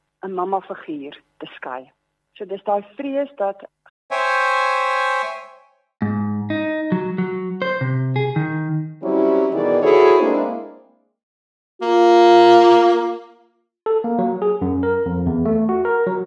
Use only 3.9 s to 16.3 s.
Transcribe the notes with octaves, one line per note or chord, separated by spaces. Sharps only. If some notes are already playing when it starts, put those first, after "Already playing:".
C5 C#5 E5 G5 G#5
G#2
D#4
F#3
F#3
C5
C3
G#4
D#3
F#3 G3 C4 C#4 E4
B2 D#3 E3 G#4 D5
E4 F#4 G#4 A4 C5 C#5
G#3 A#3 C4 D4 E4
A#3 F4
A4
A#3
F#3
G#4
F#2
A#4
F2
E2
A3
F#4
A#4
F#3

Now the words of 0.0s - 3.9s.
'n mamma figuur te skei. So dis daai vrees dat